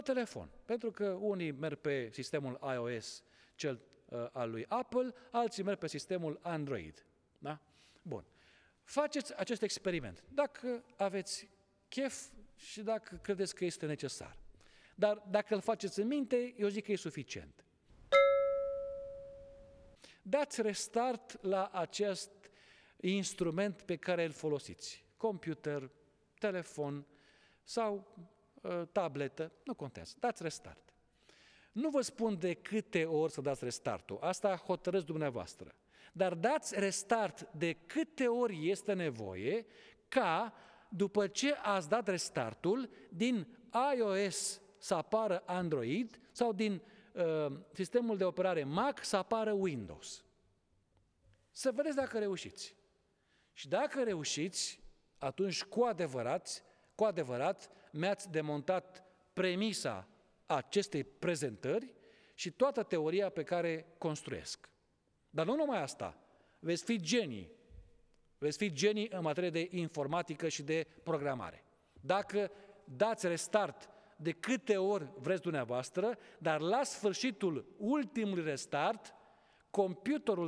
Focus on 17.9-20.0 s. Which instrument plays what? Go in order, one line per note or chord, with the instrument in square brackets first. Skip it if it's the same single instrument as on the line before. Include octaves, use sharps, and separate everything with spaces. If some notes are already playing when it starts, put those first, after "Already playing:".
[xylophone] C#5 E6 C7